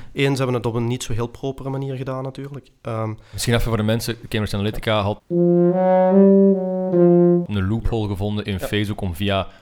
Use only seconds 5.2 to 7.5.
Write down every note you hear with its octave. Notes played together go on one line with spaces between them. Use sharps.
F3
F#3
G3
F#3
F3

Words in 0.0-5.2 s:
Eens hebben we het op een niet zo heel propere manier gedaan natuurlijk. Ehm, Misschien even voor de mensen, Cambridge Analytica had